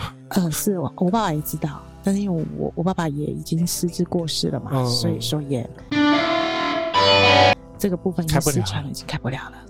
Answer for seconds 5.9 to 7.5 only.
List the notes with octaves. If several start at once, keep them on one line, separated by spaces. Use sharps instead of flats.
D4
E4 F5
G2 B4 D5
B3 C#4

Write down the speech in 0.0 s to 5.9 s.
嗯，是我我爸爸也知道，但是因为我我爸爸也已经失智过世了嘛，所以说也